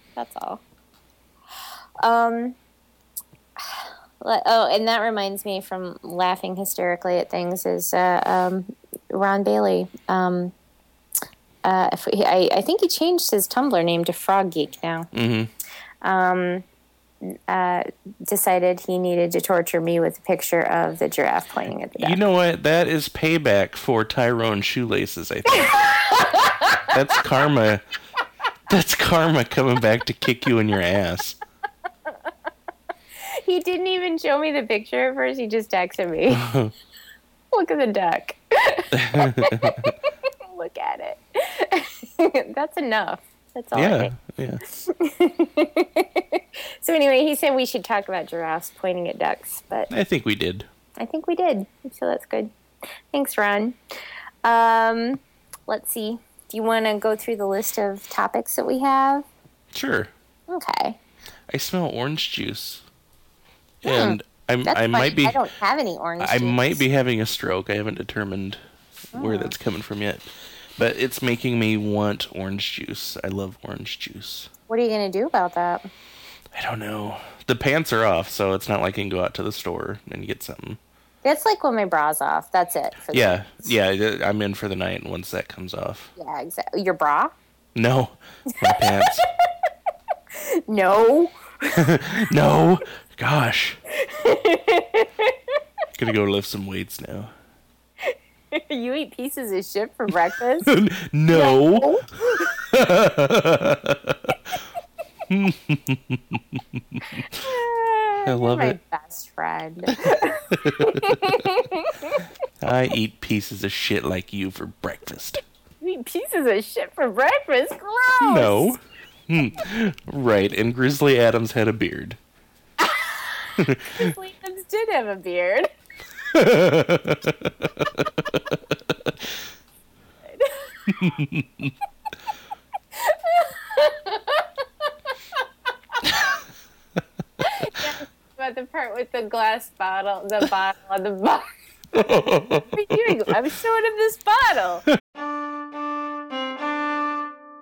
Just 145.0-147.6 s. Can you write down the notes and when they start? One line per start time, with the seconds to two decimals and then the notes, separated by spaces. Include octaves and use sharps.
145.15 D4
145.73 D4
146.30 C4
146.58 D4